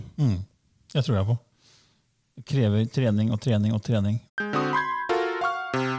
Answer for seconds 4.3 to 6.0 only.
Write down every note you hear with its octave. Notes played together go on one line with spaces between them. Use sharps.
G#3 G6
D3 C4 F#4 D#6
B5 C6 G6 G#6
F4 F#4 A4 A#4
F5 F#5 C#6 F6
C3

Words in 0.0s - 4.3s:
Mm. Det tror jeg på. Det krever trening og trening og trening.